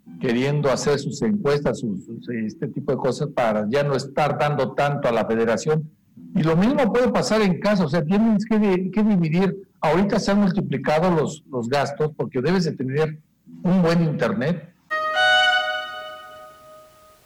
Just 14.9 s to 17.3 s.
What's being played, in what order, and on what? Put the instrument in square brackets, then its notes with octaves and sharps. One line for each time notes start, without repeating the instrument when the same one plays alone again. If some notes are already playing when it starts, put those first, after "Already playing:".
Already playing: [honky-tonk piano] D#5
[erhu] F#5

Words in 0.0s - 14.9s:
queriendo hacer sus encuestas, sus, este tipo de cosas para ya no estar dando tanto a la federación. Y lo mismo puede pasar en casa, o sea, tienes que dividir. Ahorita se han multiplicado los, los gastos porque debes de tener un buen internet,